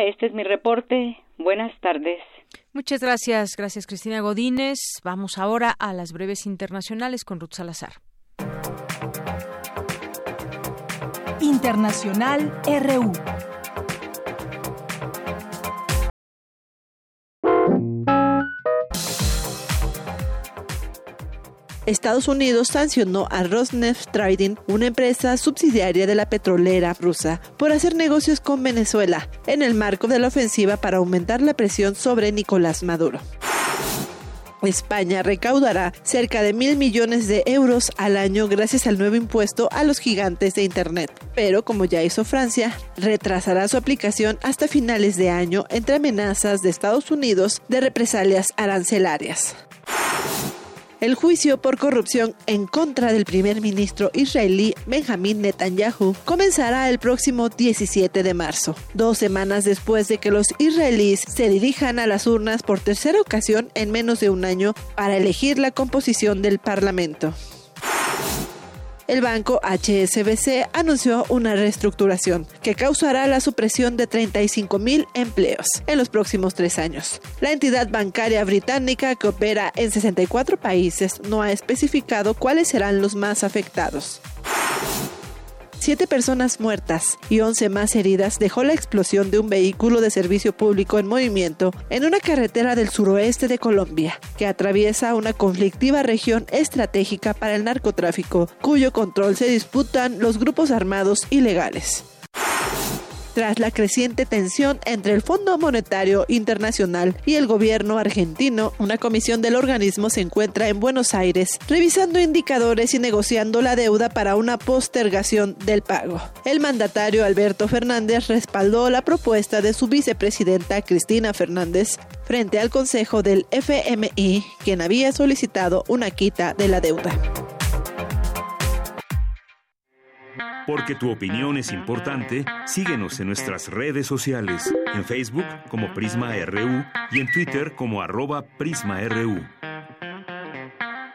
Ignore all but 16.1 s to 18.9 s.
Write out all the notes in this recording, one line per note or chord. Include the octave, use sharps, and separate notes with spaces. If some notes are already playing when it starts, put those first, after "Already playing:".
E4 F#4 A4 B4 F5 C6
F3 G3 A#3 C4
A#2
B1 C#4 G#5 E6
F#6
B4 D#5